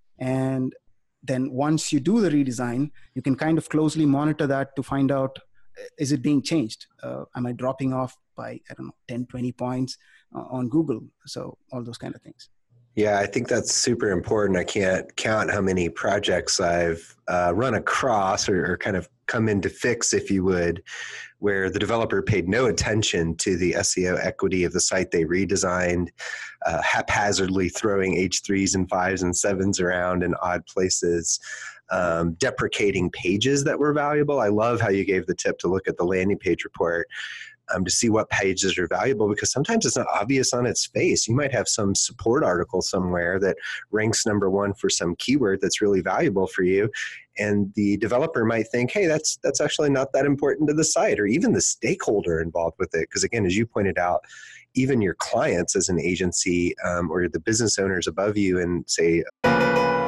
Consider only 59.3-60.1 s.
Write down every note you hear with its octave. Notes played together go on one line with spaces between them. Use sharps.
D2 C#3 F3 A#3 B4
B4
B4